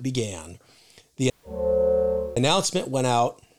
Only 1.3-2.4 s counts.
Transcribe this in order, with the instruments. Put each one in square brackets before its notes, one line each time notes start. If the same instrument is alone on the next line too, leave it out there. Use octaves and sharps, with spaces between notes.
[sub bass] D2 [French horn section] F#3 A4 C5